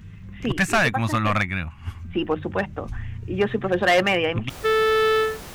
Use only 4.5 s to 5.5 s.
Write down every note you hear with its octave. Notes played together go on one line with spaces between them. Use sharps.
A4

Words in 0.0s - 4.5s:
Sí, Usted sabe cómo son los recreos. Sí, por supuesto. Yo soy profesora de media. Imagínese.